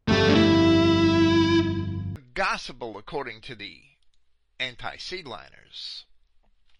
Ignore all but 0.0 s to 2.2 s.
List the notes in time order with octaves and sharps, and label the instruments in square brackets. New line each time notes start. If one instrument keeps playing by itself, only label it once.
[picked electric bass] G1 F2 C3 G3 [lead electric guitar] A3
[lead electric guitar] D4
E4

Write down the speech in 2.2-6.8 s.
gospel according to the anti-seedliners